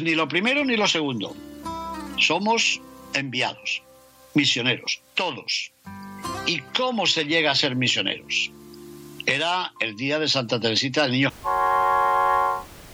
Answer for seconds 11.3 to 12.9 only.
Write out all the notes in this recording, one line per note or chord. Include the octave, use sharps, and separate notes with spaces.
F#4 A#4 C#5 G#5 C6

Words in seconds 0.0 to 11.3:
ni lo primero ni lo segundo. Somos enviados, misioneros, todos. ¿Y cómo se llega a ser misioneros? era el día de Santa Teresita del Niño